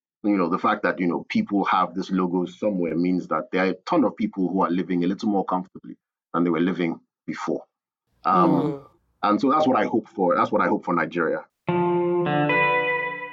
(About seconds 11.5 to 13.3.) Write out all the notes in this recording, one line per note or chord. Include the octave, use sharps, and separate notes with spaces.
F3
D3
B4